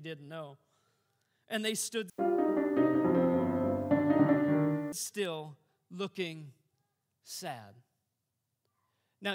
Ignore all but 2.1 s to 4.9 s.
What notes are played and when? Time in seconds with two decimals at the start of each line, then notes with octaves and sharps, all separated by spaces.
2.18 G3 F4
2.38 D#4
2.48 G3
2.57 D4
2.76 C3 D#4
2.95 D#4
3.05 F2
3.15 C4
3.33 G1
3.62 G2
3.91 D3 D4
4.10 D#4
4.19 D3
4.29 D4
4.48 D#3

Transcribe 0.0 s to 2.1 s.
didn't know? And they stood